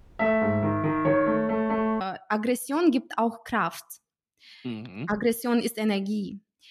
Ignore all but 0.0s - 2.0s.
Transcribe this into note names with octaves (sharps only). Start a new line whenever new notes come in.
A3 E5
G#2
D#3
D#3
D#3 C#5
A3
A3
A3